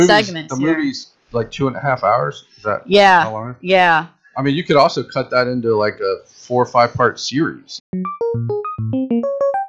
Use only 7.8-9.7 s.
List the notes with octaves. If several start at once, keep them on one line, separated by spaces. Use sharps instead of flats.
F#3
D6
A#4
A#2
G#4
D#6
A2
C4
A#3
C#5
C#5
G5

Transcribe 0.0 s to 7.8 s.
movie's segments the here. movie's like two and a half hours. Is that how yeah long? yeah I mean, you could also cut that into like a four or five part series.